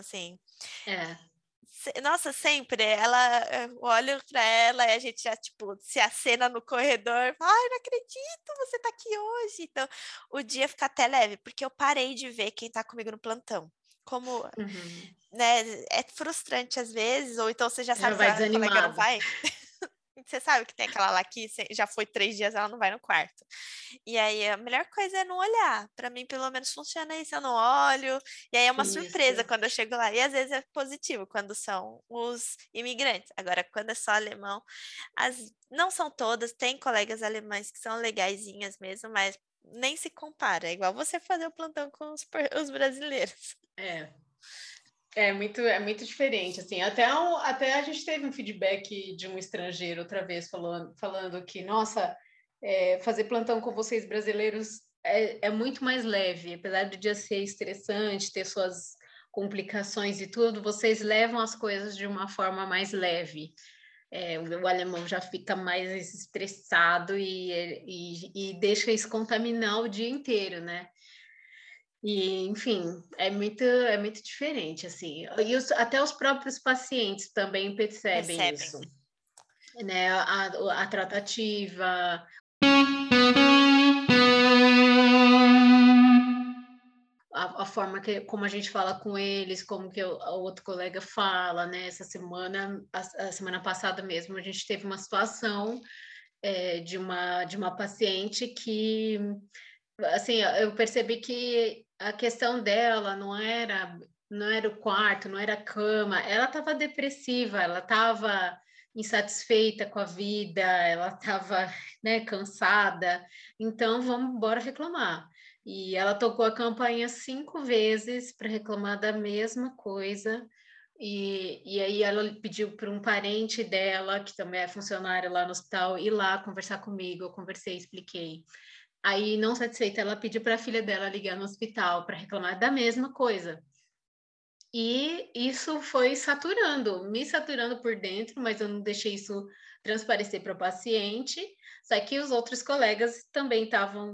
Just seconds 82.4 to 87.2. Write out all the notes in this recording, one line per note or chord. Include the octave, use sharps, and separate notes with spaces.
C#4
B3
C#4
B3